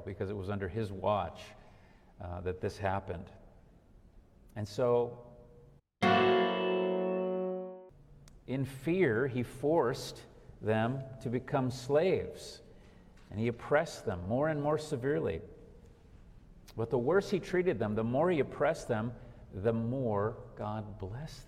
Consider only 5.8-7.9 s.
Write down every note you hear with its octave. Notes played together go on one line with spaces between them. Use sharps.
F#3 A#3 E4 F#4 A4 C5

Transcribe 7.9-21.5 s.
in fear, he forced them to become slaves, and he oppressed them more and more severely. But the worse he treated them, the more he oppressed them, the more God blessed